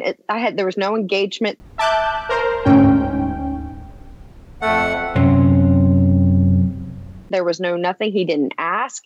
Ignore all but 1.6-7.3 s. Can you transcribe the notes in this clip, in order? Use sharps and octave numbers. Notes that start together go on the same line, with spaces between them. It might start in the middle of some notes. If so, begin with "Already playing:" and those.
E5 A5 D6 F#6 G6
A#4 C5
D2 G#2 C#4 G5
F2 A3 F#5
F#2 C3 C4 C#4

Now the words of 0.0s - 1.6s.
It, I had there was no engagement.